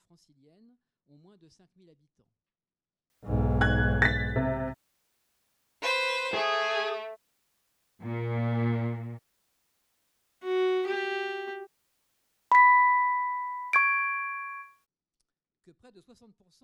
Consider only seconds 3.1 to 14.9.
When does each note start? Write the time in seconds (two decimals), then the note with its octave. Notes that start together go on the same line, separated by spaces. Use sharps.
3.25 B1 G#2
3.61 F#6 G#6
4.02 A6 B6
4.36 C3
5.82 B4 C5
6.34 A3 G#4
8.02 A#2
10.43 F#4
10.87 G4
12.52 B5 B6
13.73 C#6 G#6 D7